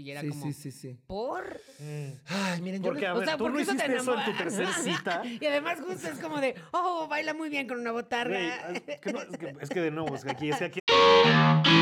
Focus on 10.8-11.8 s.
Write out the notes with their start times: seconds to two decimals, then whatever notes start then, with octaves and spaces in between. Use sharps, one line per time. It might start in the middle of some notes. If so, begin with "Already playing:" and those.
10.89 A#4 C#5
11.24 D#2
11.66 E3 C#4